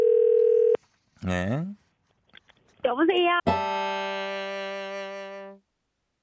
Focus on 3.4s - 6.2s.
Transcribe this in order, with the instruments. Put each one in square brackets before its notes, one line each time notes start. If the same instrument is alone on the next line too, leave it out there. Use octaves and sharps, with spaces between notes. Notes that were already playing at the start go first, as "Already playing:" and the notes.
[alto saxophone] G3 [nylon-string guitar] E5 A5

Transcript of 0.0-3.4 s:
네. 여보세요.